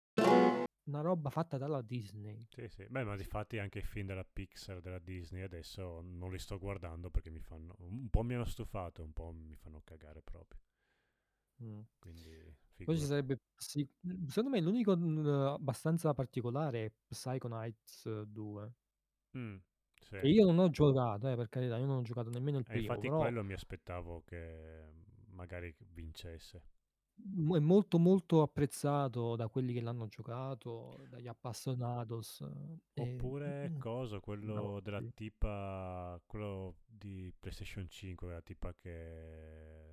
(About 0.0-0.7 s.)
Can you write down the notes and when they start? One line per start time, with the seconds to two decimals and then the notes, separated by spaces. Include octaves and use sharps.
0.18 A3
0.21 F4
0.24 F#3
0.27 G#3
0.30 B3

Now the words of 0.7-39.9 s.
una roba fatta dalla Disney. Sì, sì. Beh, ma di fatti anche i film della Pixar, della Disney, adesso non li sto guardando perché mi fanno... Un po' mi hanno stufato, un po' mi fanno cagare proprio. Mm. Quindi, Poi ci figurati. sarebbe, sì, secondo me l'unico mm, abbastanza particolare è Psychonauts 2. Mm, sì. Che io non ho giocato, eh, per carità, io non ho giocato nemmeno il E primo, infatti però quello mi aspettavo che magari vincesse. È molto molto apprezzato da quelli che l'hanno giocato, dagli appassionados. eh, Oppure mm, cosa, quello no, della sì. tipa, quello di PlayStation 5, la tipa che